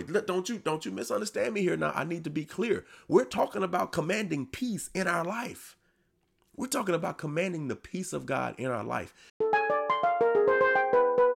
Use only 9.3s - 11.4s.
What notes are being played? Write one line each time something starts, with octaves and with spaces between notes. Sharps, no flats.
A4
G#5
D5
C6
F5
A#4
G#4
C5
C5
G5
B4
B4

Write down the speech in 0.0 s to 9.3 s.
Look, Don't you don't you misunderstand me here now. I need to be clear. We're talking about commanding peace in our life. We're talking about commanding the peace of God in our life.